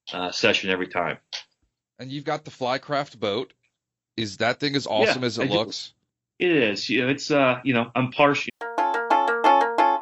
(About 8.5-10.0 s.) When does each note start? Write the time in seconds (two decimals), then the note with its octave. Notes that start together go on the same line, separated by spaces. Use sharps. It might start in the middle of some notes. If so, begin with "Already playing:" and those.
8.61 A#3
8.78 C#4 F4 A4
8.94 A#3
9.10 C#4 F4 A4
9.28 A#3
9.44 C#4 F4 A4
9.61 A#3
9.78 C#4 F4 A4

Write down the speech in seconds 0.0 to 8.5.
uh, session every time and you've got the Flycraft boat. Is that thing as awesome yeah, as it I looks? Do. It is. You know, it's uh, you know, I'm partial.